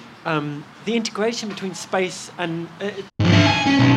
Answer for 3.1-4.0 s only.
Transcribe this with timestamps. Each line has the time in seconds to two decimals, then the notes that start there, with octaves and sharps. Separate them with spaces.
3.20 G#2 F3
3.32 D4 E5
3.46 G#5
3.67 C#4
3.79 B1